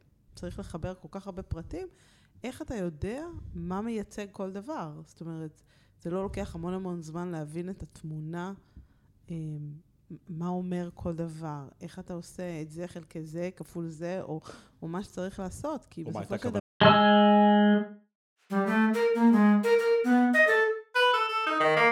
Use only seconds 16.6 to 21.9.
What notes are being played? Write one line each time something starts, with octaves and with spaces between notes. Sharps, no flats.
G#3 G#5 E6
G3
A3
A#4
A#3
G#3
A#4
A#4
B3
D#5
A4
B4
A4
A4
D#4
D#3
A#3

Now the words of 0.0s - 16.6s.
וצריך לחבר כל כך הרבה פרטים, איך אתה יודע מה מייצג כל דבר? זאת אומרת, זה לא לוקח המון המון זמן להבין את התמונה, אה, מה אומר כל דבר, איך אתה עושה את זה חלקי זה, כפול זה, או, או מה שצריך לעשות, כי או מה בסופו הייתה של דבר...